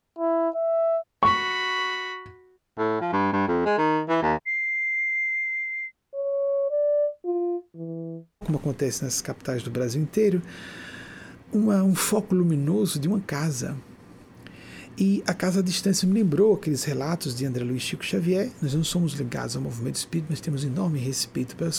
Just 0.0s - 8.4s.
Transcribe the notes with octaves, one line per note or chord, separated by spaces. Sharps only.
E4
E5
F#4 B5 C#6
A2
F3
G2
G2
F2
G#3
D#3
E3
D#2
C7
C#5
D5
F4
E3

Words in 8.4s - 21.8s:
como acontece nas capitais do Brasil inteiro, uma, um foco luminoso de uma casa. E a Casa à Distância me lembrou aqueles relatos de André Luiz Chico Xavier. Nós não somos ligados ao movimento espírita, mas temos enorme respeito pelas